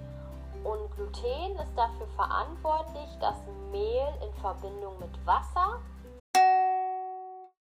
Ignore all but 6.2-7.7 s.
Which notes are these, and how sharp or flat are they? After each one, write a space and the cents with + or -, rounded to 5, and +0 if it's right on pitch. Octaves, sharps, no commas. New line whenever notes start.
F#4 +15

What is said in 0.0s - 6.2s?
Und Gluten ist dafür verantwortlich, dass Mehl in Verbindung mit Wasser